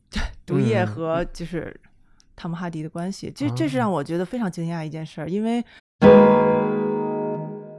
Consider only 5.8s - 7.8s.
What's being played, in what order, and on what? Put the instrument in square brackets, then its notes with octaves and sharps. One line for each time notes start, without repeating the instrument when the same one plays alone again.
[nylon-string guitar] D#3 G#3 A#3 F#4 G#4 B4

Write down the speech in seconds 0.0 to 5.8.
毒液嗯。和就是。汤姆哈迪的关系，这这是哦让我觉得非常惊讶一件事儿，因为